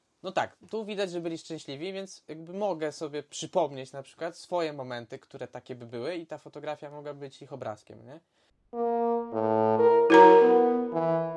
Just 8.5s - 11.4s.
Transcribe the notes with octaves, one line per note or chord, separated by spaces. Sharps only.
A#3
A2
A#4
F#3 E4 A#4 A#5
B3
E3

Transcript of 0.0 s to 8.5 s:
No tak, tu widać, że byli szczęśliwi, więc jakby mogę sobie przypomnieć na przykład swoje momenty, które takie by były i ta fotografia mogła być ich obrazkiem, nie?